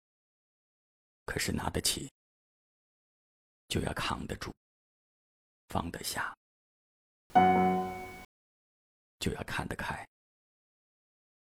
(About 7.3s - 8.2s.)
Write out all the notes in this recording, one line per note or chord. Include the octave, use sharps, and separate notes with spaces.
F#2 F#5
F#2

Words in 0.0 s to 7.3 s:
可是拿得起，就要扛得住；放得下，